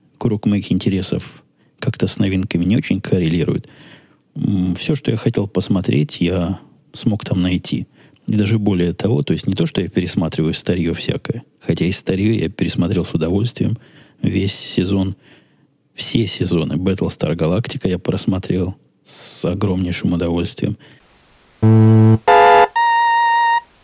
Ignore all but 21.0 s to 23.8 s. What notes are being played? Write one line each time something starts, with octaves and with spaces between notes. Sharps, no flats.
A2
G#4 B4 F5 A5
A#5